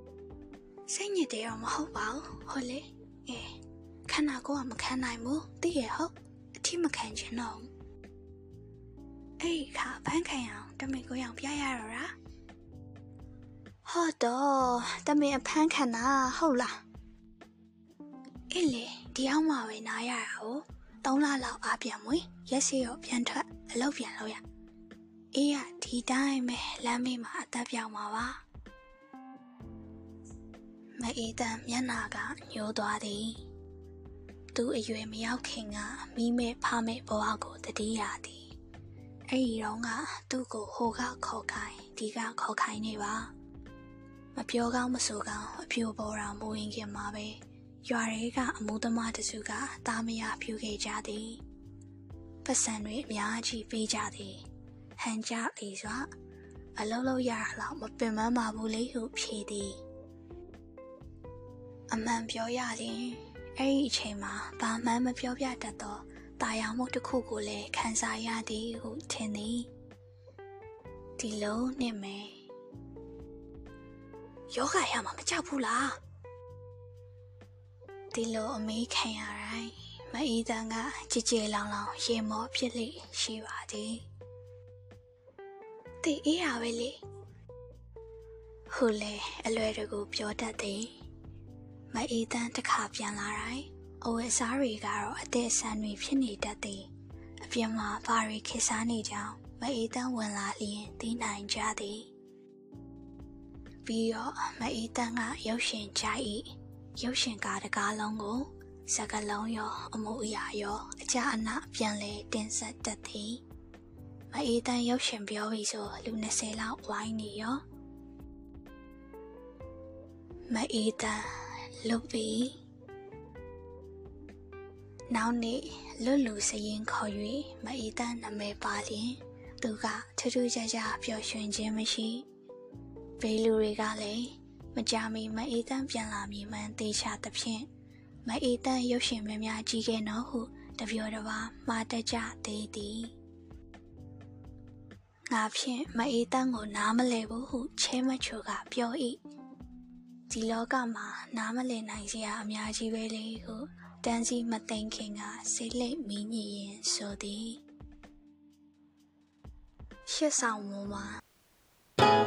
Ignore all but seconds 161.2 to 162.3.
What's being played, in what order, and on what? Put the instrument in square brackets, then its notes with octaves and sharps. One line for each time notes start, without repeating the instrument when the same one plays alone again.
[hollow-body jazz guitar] A2 G#4 [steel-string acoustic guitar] B3 G#5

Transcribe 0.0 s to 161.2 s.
စိတ်ညစ်တယ်တော့မဟုတ်ပါဘူးဟုတ်လေအဲခန္ဓာကိုယ်ကမခံနိုင်ဘူးသိရဟုတ်အထိမခံချင်တော့အဲ့ခါဖန်ခံအောင်တမင်ကိုအောင်ပြရတော့လားဟုတ်တော့တမင်အဖမ်းခံတာဟုတ်လားအေးလေဒီအောင်မှပဲနားရတာဟုတ်၃လလောက်အားပြန်မွေးရက်စီရောပြန်ထွက်အလုပ်ပြန်လုပ်ရအေးရဒီတိုင်းပဲလမ်းမေးမှာအသက်ပြောင်းမှာပါမအေးတန်မျက်နာကညှိုးသွားသည်သူအရွယ်မရောက်ခင်ကမိမဲ့ဖမဲ့ဘဝကိုတတိယသည်အဲ့ဒီတော့ကသူ့ကိုဟိုကခေါ်ခိုင်းဒီကခေါ်ခိုင်းနေပါမပြောကောင်းမဆိုကောင်းအဖြူပေါ်တာမူရင်ခင်မှာပဲရွာရဲကအမိုးသမားတစုကသားမရဖြူခဲ့ကြသည်ပတ်စံတွေအများကြီးပေးကြသည်ဟန်ကြလေစွာအလုံးလုံးရတာတော့မပင်မပါဘူးလေဟုဖြေသည်အမှန်ပြောရရင်အဲ့ဒီအချိန်မှာဘာမှမပြောပြတတ်သောတာယာမှုတစ်ခုကိုလည်းခံစားရသည်ဟုထင်သည်ဒီလိုနဲ့မယ်ယောဂရမှာမကြောက်ဘူးလားဒီလိုအမေးခံရတိုင်းမအေးတန်းကကြည်ကြည်လောင်လောင်ရေမောဖြစ်လေရှိပါသည်တည်အေးရပဲလေဟုလေအလွယ်တကူပြောတတ်သည်မအေးတန်းတစ်ခါပြန်လာတိုင်းအဝယ်စားတွေကတော့အသက်ဆန်းတွေဖြစ်နေတတ်သည်အပြင်မှာဘာတွေခေစားနေကြောင်းမအေးတန်းဝင်လာလျင်သိနိုင်ကြသည်ပြီးတော့မအေးတန်းကရုပ်ရှင်ကြိုက်၏ရုပ်ရှင်ကားတကားလုံးကိုစကလုံးရောအမှုအရာရောအကြအနပြန်လဲတင်ဆက်တတ်သည် မအေးတန်းရုပ်ရှင်ပြောပြီးဆိုလူ20လောက်ဝိုင်းနေရော မအေးတန်းလုတ်ပြီးနောက်နေ့လွတ်လူစရင်ခေါ်၍မအေးတန်းနာမည်ပါလျင်သူကထူးထူးခြားခြားပျော်ရွှင်ခြင်းမရှိဘေးလူတွေကလည်းမကြမီမအေးတန်းပြန်လာမည်မှန်သေးချသဖြင့်မအေးတန်းရုပ်ရှင်များများကြီးခဲ့နော်ဟုတပြောတပါမှားတကြသေးသည်ငါဖြင့်မအေးတန်းကိုနားမလဲဘူးဟုချဲမချိုကပြော၏ဒီလောကမှာနားမလည်နိုင်စရာအများကြီးပဲလေဟုတန်းစီမသိမ့်ခင်ကစိတ်လိတ်မီးညင်ရင်ဆိုသည်ရှစ်ဆောင်မမှာ